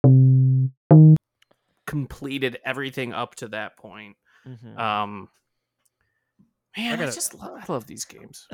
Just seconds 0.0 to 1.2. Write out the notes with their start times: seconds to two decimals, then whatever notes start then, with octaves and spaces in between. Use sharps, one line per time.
0.04 C3
0.91 D#3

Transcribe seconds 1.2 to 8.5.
completed everything up to that point. Mhm. Um, man, I, gotta- just love, I love these games.